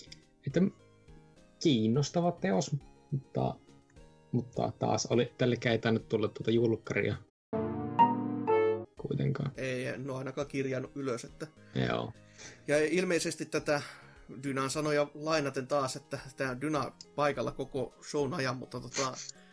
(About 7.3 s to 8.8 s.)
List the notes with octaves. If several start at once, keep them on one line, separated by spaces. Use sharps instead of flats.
F#2 A#2 D3 A3
F#3 G#3 B3 A#5
G#2 F4 A4 C#5 A5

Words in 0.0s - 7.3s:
että kiinnostava teos, mutta, mutta taas oli, tälle ei tainnut tulla tuota julkkaria